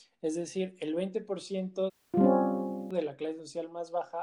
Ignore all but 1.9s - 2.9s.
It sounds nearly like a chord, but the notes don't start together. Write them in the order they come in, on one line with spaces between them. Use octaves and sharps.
F4 G3 C4 C#4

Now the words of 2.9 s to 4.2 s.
de la clase social más baja